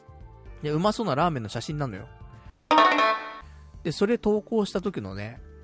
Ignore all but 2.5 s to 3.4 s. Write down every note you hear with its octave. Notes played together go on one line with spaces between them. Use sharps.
D#4
A3
F#4
D4
A3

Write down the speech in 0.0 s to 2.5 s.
で、うまそうなラーメンの写真なのよ。